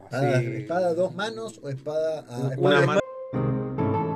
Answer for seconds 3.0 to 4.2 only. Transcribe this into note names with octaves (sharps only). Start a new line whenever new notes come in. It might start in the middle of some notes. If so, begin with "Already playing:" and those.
Already playing: C5
C2 C3 D#3 G#3 C4
G#2 E3 A3 C#4 A4
A4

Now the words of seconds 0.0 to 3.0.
¿Espada, así. espada a dos manos o espada a Una, espada de mano.